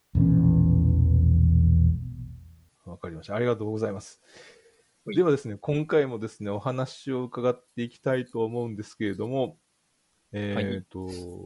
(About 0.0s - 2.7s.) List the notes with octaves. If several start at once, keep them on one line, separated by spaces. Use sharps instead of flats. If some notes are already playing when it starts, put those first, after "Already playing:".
E1 A#1 E2 C#4